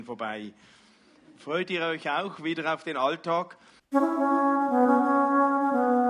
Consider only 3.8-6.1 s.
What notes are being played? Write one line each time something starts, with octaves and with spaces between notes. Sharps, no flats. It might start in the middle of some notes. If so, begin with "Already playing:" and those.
C#4
E4
C#4
C#4
B3
C#4
C#4
C#4
B3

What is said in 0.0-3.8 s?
vorbei. Freut ihr euch auch wieder auf den Alltag?